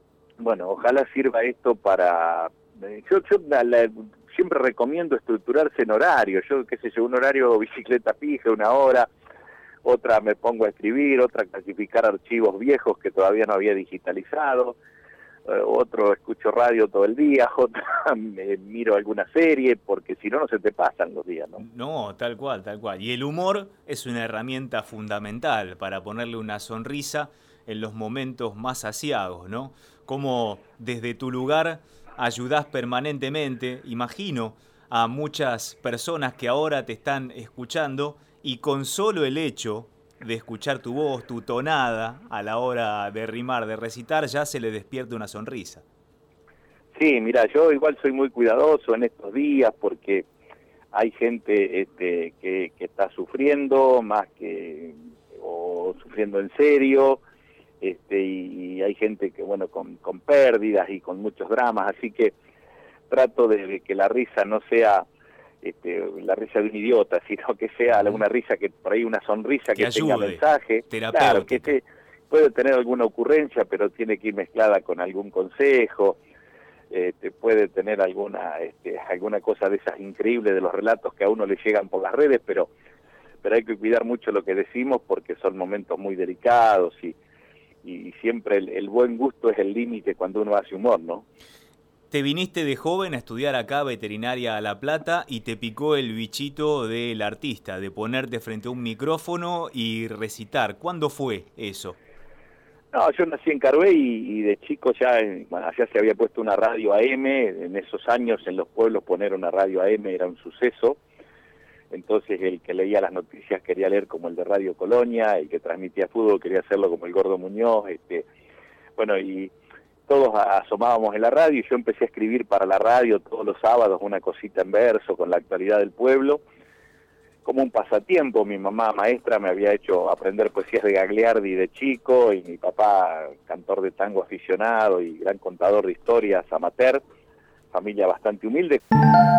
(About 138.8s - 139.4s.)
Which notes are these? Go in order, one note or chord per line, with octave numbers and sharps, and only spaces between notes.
D3 A3 A5
G5
F5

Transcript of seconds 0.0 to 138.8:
bueno, ojalá sirva esto para... Eh, yo, siempre recomiendo estructurarse en horario, yo qué sé yo, un horario bicicleta fija, una hora, otra me pongo a escribir, otra clasificar archivos viejos que todavía no había digitalizado, otro escucho radio todo el día, otra miro alguna serie, porque si no, no se te pasan los días, ¿no? No, tal cual, tal cual. Y el humor es una herramienta fundamental para ponerle una sonrisa en los momentos más asiagos, ¿no? Como desde tu lugar ayudás permanentemente, imagino, a muchas personas que ahora te están escuchando y con solo el hecho de escuchar tu voz, tu tonada a la hora de rimar, de recitar, ya se le despierta una sonrisa. Sí, mira, yo igual soy muy cuidadoso en estos días porque hay gente este, que, está sufriendo más que o sufriendo en serio este, y, hay gente que bueno con, con pérdidas y con muchos dramas así que trato de, que la risa no sea este, la risa de un idiota sino que sea una risa que por ahí una sonrisa que, tenga mensaje. Claro que puede tener alguna ocurrencia pero tiene que ir mezclada con algún consejo este, puede tener alguna este, alguna cosa de esas increíbles de los relatos que a uno le llegan por las redes, pero pero hay que cuidar mucho lo que decimos porque son momentos muy delicados y, y siempre el, buen gusto es el límite cuando uno hace humor, ¿no? Te viniste de joven a estudiar acá veterinaria a La Plata y te picó el bichito del artista, de ponerte frente a un micrófono y recitar. ¿Cuándo fue eso? No, yo nací en Carué y, de chico ya, bueno, allá se había puesto una radio AM, en esos años en los pueblos poner una radio AM era un suceso, entonces el que leía las noticias quería leer como el de Radio Colonia, el que transmitía fútbol quería hacerlo como el Gordo Muñoz, este, bueno, y todos asomábamos en la radio y yo empecé a escribir para la radio todos los sábados una cosita en verso con la actualidad del pueblo, como un pasatiempo. Mi mamá maestra me había hecho aprender poesías de Gagliardi de chico y mi papá cantor de tango aficionado y gran contador de historias amateur, familia bastante humilde.